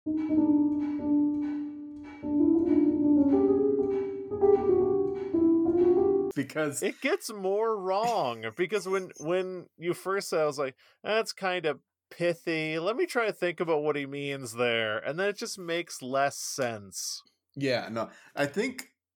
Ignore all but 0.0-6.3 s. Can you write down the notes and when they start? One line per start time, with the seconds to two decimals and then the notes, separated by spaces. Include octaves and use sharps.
0.06 D#4
0.29 D#4
0.37 D4
0.99 D4
2.23 D4
2.39 E4
2.54 F4
2.63 D4
2.69 D#4
2.86 D4
3.01 D4
3.16 C#4
3.33 G4
3.48 G#4
3.79 G4
4.31 G#4
4.41 G4
4.56 G4
4.69 F#4
4.81 G4
5.33 E4
5.65 F4
5.81 F#4
5.97 G4